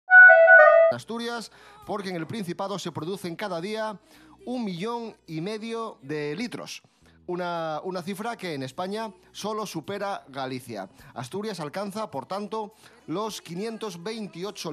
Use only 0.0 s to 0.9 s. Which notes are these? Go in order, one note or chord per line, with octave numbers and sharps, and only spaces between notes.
F#5
E5
F#5
D#5
E5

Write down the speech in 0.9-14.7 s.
Asturias, porque en el Principado se producen cada día un millón y medio de litros. Una, una cifra que en España solo supera Galicia. Asturias alcanza, por tanto, los 528